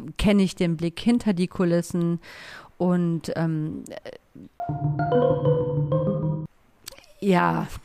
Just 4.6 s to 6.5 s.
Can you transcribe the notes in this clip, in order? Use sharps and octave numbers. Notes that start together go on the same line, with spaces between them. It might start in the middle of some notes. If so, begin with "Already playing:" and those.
Already playing: F5
D3
D3
D3 F5
B3 B4
C5
D3
D3 B4
D3
D3
D#3 C5
G3
D#3